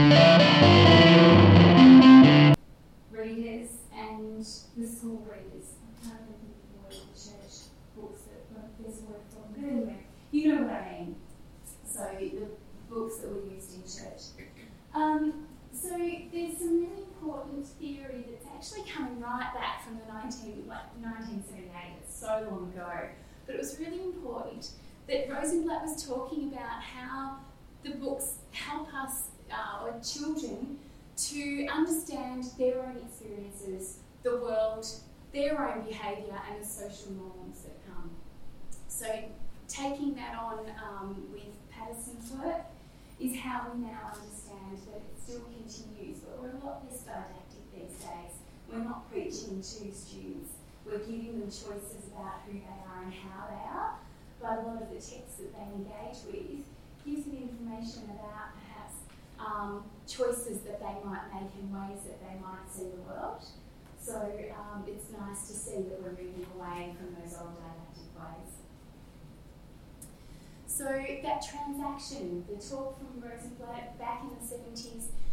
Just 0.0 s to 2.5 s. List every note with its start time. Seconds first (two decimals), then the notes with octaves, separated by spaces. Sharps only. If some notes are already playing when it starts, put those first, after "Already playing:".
Already playing: D3
0.11 D5
0.16 F3 E5
0.39 D3 D5
0.62 G2 F4
0.85 F3 E4
1.09 F3
1.31 G2
1.55 F3
1.77 C4
2.02 C4
2.24 D3